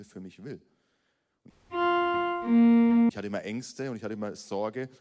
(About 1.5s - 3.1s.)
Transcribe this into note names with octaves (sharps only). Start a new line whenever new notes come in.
F4
A#3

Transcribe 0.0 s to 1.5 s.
für mich will. Und